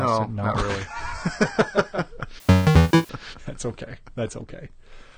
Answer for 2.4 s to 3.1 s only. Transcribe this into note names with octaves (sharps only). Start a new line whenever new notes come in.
F#2 F#3
D#3
E2 E3
E3 E4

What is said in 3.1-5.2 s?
That's okay. That's okay.